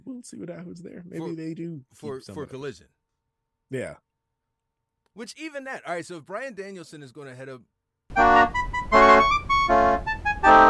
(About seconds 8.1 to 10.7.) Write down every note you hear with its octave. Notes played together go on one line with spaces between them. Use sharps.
A#3 D4 F#4 G5
A#5
B5
B5
A3 C#4 F#4 C6
C#6
C6
C#6
D6
C#6
A3 C#4 F4
A5
G#5
A3 C4 D#4 G4 A5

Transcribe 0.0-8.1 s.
we'll see what happens there. Maybe For- they do for for collision. Yeah, Which even that, all right. So if Bryan Danielson is going to head up